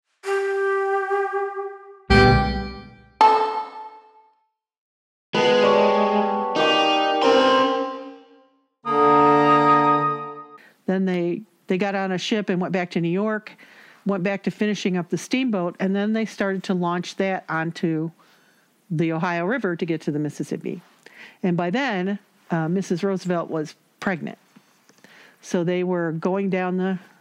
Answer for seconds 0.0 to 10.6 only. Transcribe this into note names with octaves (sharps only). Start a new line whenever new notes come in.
G4
B1 A#2 D3 G3 G#3 B3 G4
A4
G#3 B3 B4 A5
G3 C#5
A#3 D#4 G4 D6
C4 C#4 A#4 A#5 C6
D3 A#3 A5 A#5 D#6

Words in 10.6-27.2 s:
Then they they got on a ship and went back to New York, went back to finishing up the steamboat, and then they started to launch that onto the Ohio River to get to the Mississippi. And by then, uh, Mrs. Roosevelt was pregnant. So they were going down the